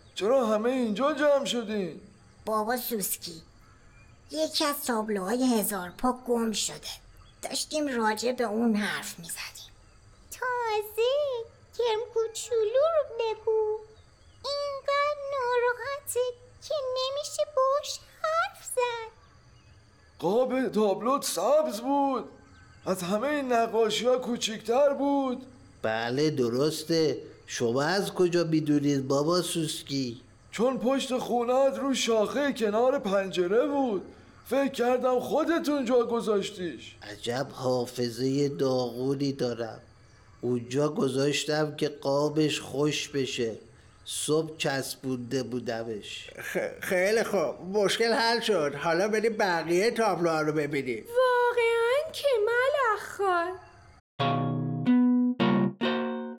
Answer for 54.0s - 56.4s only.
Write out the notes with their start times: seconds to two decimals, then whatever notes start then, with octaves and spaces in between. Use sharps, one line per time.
54.19 B2 D#3 G#4 C#5 F5
54.87 B3
55.40 C#2 G3 A#3 F4 A#4 C#5
55.81 A#3 F#4 C5